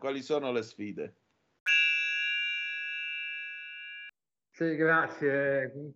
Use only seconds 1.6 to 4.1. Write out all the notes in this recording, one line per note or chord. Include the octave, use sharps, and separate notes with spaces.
F#6 G#6 D7 E7 F7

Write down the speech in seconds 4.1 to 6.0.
Sì, grazie.